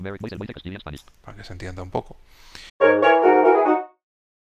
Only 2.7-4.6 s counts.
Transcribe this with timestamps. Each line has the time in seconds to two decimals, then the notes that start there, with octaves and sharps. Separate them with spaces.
2.80 G#2 A#4 C#5
3.01 E3 A#4 C#5
3.22 G#2 F#4 A#4
3.33 F#4 A#4
3.43 E3 F#4 A#4
3.54 E4 G#4
3.64 D#4 F#4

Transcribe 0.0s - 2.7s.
para que se entienda un poco.